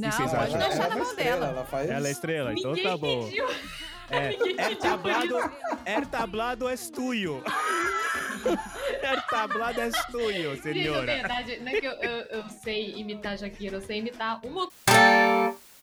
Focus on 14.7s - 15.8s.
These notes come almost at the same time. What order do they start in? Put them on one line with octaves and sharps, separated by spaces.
G3 A4 A#3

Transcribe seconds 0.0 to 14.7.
O Não, que vocês acham? deixar ela na é mão estrela, dela. Ela faz... Ela é estrela, então Ninguém tá bom. pediu. É, é pediu tablado, é tablado é tuyo. É tablado é tuyo, Gente, senhora. verdade não é que eu, eu, eu sei imitar a Shakira, eu sei imitar uma